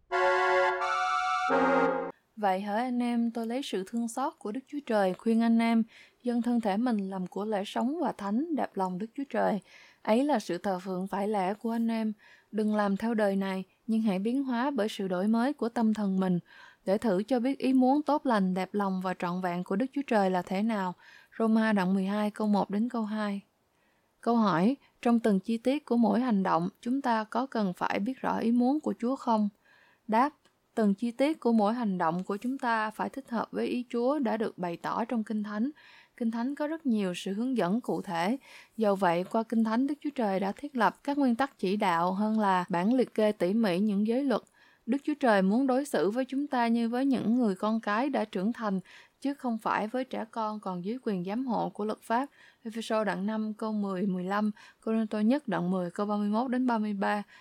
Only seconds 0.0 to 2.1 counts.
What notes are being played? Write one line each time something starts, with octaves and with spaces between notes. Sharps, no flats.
F#4 C#5 F5 A5 B5 C6
F#5 D6 E6 F6
F3 C4 C#4 G#4 A#4 C5